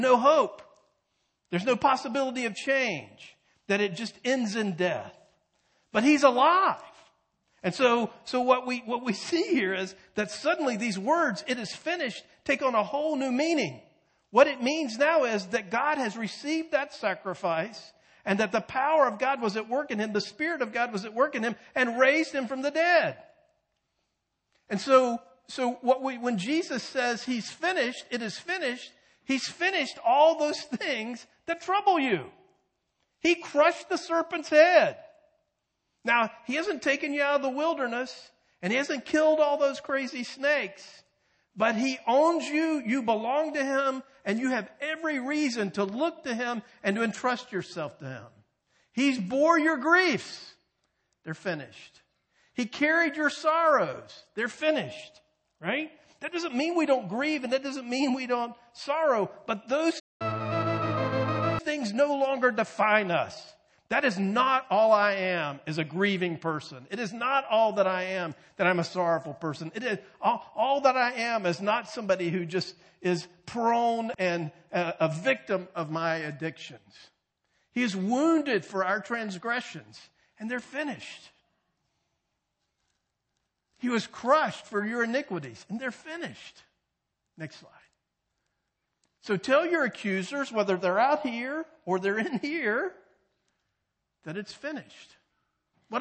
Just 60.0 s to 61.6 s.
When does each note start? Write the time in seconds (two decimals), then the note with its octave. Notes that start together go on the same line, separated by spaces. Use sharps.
60.21 A2 E4 E5
60.40 D#5
60.51 E3 E4 E5
60.66 E4 E5
60.81 A2 D#4 D#5
60.97 C4 C5
61.12 A2 C4 C5
61.28 D#4 D#5
61.42 E3 E4 E5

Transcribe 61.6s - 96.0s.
things no longer define us. That is not all I am is a grieving person. It is not all that I am that I'm a sorrowful person. It is all, all that I am is not somebody who just is prone and a, a victim of my addictions. He is wounded for our transgressions, and they're finished. He was crushed for your iniquities, and they're finished. Next slide. So tell your accusers, whether they're out here or they're in here, that it's finished. What